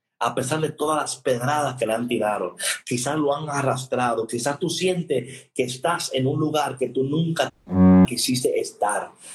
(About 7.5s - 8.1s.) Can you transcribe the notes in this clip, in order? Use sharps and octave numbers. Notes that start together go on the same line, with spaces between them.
F#2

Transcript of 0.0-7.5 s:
a pesar de todas las pedradas que le han tirado. Quizás lo han arrastrado, quizás tú sientes que estás en un lugar que tú nunca